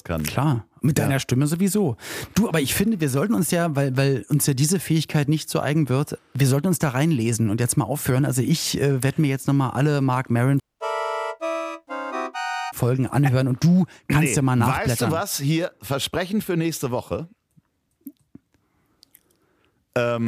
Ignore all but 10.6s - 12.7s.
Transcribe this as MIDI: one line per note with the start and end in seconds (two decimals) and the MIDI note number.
10.82 11.30 69
10.82 11.30 70
10.82 11.30 74
10.82 11.30 76
10.82 11.30 83
11.42 11.74 64
11.42 11.74 74
11.42 11.74 76
11.42 11.74 87
11.89 12.10 61
11.89 12.10 63
11.89 12.10 72
11.89 12.10 77
12.12 12.26 60
12.12 12.26 64
12.12 12.26 66
12.12 12.26 67
12.12 12.26 87
12.34 12.69 78
12.34 12.69 79
12.34 12.69 82
12.34 12.69 87
12.34 12.69 90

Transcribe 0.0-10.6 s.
kann. Klar, mit Ja. deiner Stimme sowieso. Du, aber ich finde, wir sollten uns ja, weil, weil uns ja diese Fähigkeit nicht so eigen wird, wir sollten uns da reinlesen und jetzt mal aufhören. Also ich äh, werde mir jetzt nochmal alle Mark Maron